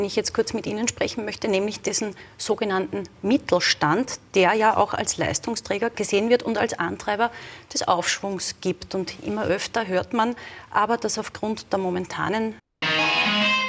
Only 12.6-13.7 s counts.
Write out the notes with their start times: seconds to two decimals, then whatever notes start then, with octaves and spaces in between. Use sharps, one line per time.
12.83 D#3
12.99 B3 G#5
13.26 G#3
13.42 C5